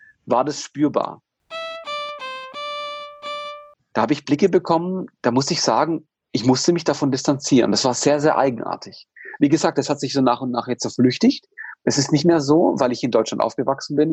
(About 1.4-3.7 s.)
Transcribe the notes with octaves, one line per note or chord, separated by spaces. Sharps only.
E5
D5
C5
D5
D5